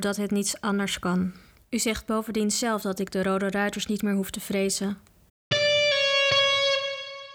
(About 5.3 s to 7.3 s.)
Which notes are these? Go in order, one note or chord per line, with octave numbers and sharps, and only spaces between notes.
D5
C#5
C#5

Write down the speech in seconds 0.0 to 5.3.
dat het niets anders kan. U zegt bovendien zelf dat ik de Rode Ruiters niet meer hoef te vrezen.